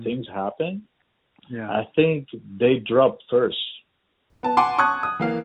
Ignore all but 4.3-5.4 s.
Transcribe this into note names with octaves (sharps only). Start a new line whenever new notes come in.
B3 A5
F#5 G#5 A5 C6 D6
A5 C#6 D#6 F#6 G#6
D#6
E3 A#3 F5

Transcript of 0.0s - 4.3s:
the things happen, Yeah. I think they dropped first.